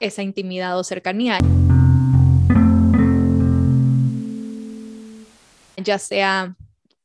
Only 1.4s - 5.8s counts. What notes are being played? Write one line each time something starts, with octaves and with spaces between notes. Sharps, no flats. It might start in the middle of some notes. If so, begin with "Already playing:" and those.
Already playing: F1 B3 D4
C3
F1
B3
F2 A3 C4
B3
F1 A3 C4
C3